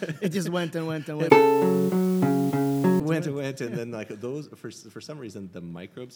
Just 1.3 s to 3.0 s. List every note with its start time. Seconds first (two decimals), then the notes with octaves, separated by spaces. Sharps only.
1.31 C#3 A4
1.62 F#3
1.92 F#3
2.22 C#3
2.53 C#3
2.84 F#3